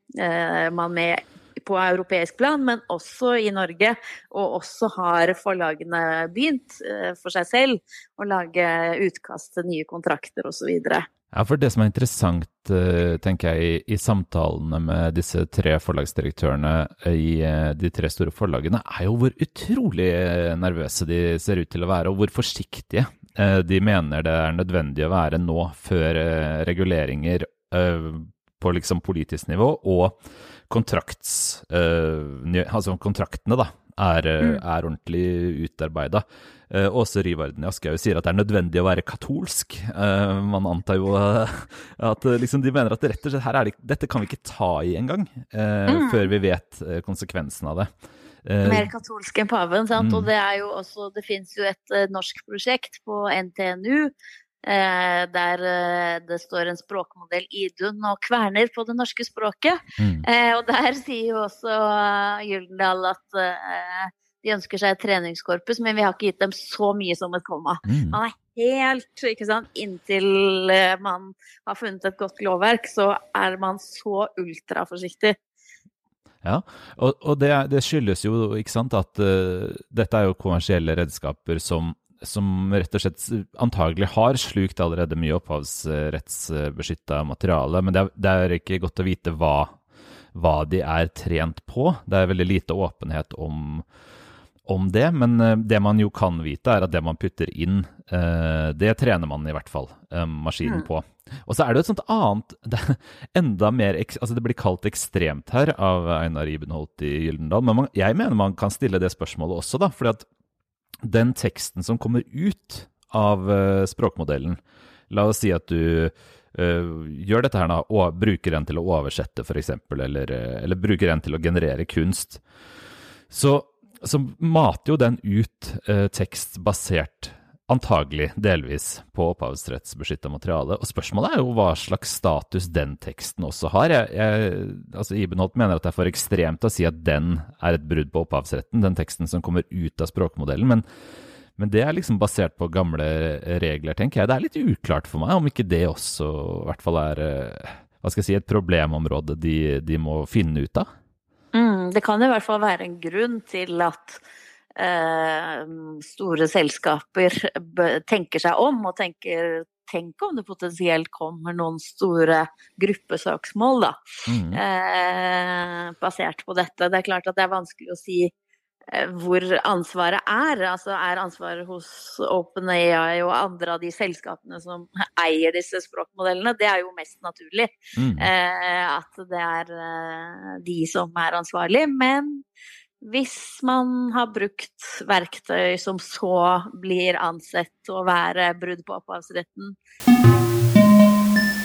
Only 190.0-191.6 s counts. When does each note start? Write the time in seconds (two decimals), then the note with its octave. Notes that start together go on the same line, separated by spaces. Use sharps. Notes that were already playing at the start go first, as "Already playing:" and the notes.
190.07 B3
190.24 A#2
190.75 G#3
190.99 G#3
191.36 A6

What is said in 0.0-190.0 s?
eh, man med på europeisk plan, men også i Norge. Og også har forlagene begynt eh, for seg selv å lage utkast til nye kontrakter osv. Ja, for det som er interessant, eh, tenker jeg, i, i, samtalene med disse tre forlagsdirektørene i de tre store forlagene, er jo hvor utrolig nervøse de ser ut til å være, og hvor forsiktige de mener det er nødvendig å være nå, før reguleringer på liksom politisk nivå, og kontrakts, uh, altså kontraktene da, er, eh, mm. er ordentlig utarbeida. Eh, Åse Rivarden Aschehoug sier at det er nødvendig å være katolsk. Uh, man antar jo uh, at liksom, de mener at rett og slett det, dette kan vi ikke ta i engang, uh, mm. før vi vet konsekvensen av det. Mer katolsk enn paven, sant. Mm. Og det er jo også Det fins jo et norsk prosjekt på NTNU Eh, der eh, det står en språkmodell Idun og kverner på det norske språket. Mm. Eh, og der sier jo også Gyldendal at de ønsker seg et treningskorpus, men vi har ikke gitt dem så mye som et komma. Mm. Man er helt ikke sant, Inntil man har funnet et godt lovverk, så er man så ultraforsiktig. Ja, og, og det, det, skyldes jo ikke sant, at uh, dette er jo kommersielle redskaper som, som, rett og slett antagelig har slukt allerede mye opphavsrettsbeskytta materiale. Men det er, det er, ikke godt å vite hva, hva, de er trent på. Det er veldig lite åpenhet om, om det, men uh, det man jo kan vite, er at det man putter inn, uh, det trener man i hvert fall maskinen mm. på. Og så er det et sånt annet det, enda mer, altså det blir kalt ekstremt her av Einar Ibenholt i Gyldendal, men man, jeg mener man kan stille det spørsmålet også, da. fordi at den teksten som kommer ut av uh, språkmodellen La oss si at du uh, gjør dette her da, og bruker den til å oversette, f.eks., eller, uh, eller bruker den til å generere kunst. Så, så mater jo den ut tekst basert Antagelig delvis på opphavsrettsbeskytta materiale. Og spørsmålet er jo hva slags status den teksten også har. Jeg, jeg, altså Ibenholt mener at det er for ekstremt å si at den er et brudd på opphavsretten, den teksten som kommer ut av språkmodellen. Men, men det er liksom basert på gamle regler, tenker jeg. Det er litt uklart for meg om ikke det også i hvert fall er eh, hva skal jeg si, et problemområde de, de må finne ut av. Mm, det kan i hvert fall være en grunn til at store selskaper tenker seg om og tenker Tenk om det potensielt kommer noen store gruppesøksmål, da. Mm. Eh, basert på dette. Det er klart at det er vanskelig å si eh, hvor ansvaret er. Altså er ansvaret hos OpenAI og andre av de selskapene som eier disse språkmodellene. Det er jo mest naturlig mm. eh, at det er eh, de som er ansvarlig. Men hvis man har brukt verktøy som så blir ansett å være brudd på opphavsretten,